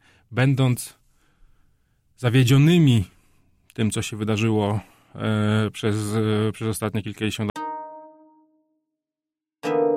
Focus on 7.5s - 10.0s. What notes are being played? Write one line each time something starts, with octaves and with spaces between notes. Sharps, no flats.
D#4
D3 E3 A#3 B3 D#4 E5